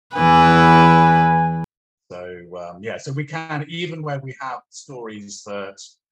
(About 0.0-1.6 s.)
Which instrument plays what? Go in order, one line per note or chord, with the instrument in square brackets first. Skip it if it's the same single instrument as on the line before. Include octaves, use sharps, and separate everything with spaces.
[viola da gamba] E2 E3 B4 [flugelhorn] G#5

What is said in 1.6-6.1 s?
so um, yeah, so we can even where we have stories that